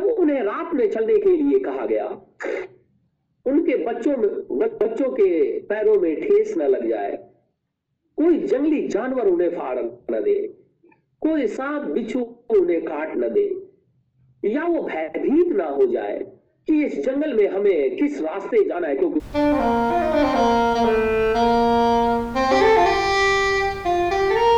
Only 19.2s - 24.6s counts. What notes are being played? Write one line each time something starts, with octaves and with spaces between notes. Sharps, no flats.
D4
C4
A#3
F4
D#4
D4
C4
A#3
A#3
A3
A#3
C4
G4
A4
F4
G4
F4
G4
A4
A#4